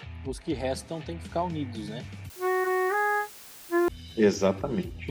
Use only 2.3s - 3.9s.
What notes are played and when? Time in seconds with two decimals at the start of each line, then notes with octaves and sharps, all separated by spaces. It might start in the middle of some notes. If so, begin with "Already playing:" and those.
2.38 F#4
2.65 F#4
2.92 G#4
3.71 F4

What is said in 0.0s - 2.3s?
Os que restam têm que ficar unidos, né?